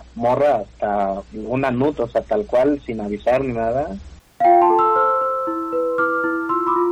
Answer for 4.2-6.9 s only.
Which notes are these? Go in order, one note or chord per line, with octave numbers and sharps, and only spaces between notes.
F5
F4 G5
A5 C6
A4
C6 E6
C5
C5
E4
B4
E4 D6 F6
E4
F4 C6 E6
B5 D6
F4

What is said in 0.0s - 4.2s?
morra hasta una nut, o sea, tal cual, sin avisar ni nada,